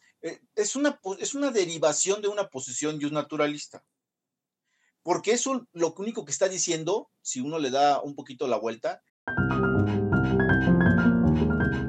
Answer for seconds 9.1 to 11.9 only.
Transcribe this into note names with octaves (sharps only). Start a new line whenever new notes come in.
G6
C2 F6
D#6
G3
F6
G#2
G3
C2 F6
G3
G#6
C2 G6
F3
G#6
A#2 G6
F6
A#3
D#2
G#3
F6
C2 G6